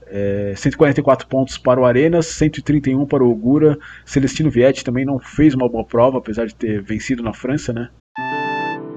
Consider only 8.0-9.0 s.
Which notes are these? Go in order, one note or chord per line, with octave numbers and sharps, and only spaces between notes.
C3 A5
D3
G3
E3
D3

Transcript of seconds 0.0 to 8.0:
É, 144 pontos para o Arenas, 131 para o Ogura. Celestino Vietti também não fez uma boa prova, apesar de ter vencido na França, né?